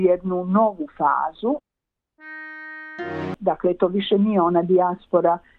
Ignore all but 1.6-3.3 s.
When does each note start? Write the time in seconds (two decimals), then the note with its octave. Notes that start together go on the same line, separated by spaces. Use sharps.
2.20 D#4
2.98 F#2 D#3 F#3 F4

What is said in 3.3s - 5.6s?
Dakle, to više nije ona dijaspora